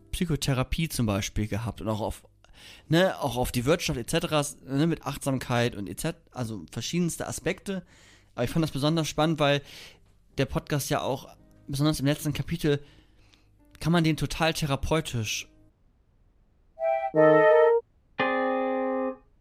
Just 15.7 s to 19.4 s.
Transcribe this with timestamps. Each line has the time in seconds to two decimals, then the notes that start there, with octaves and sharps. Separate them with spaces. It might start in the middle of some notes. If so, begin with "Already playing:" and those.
16.79 E5 G5
17.15 D#3 A4 D#5
17.50 A#4
18.20 C4 G#4 D5